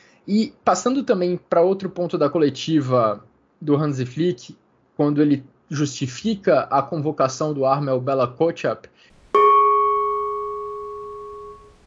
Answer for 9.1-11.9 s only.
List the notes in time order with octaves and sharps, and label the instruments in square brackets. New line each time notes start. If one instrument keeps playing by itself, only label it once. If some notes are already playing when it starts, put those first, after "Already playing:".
[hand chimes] G#4 C#6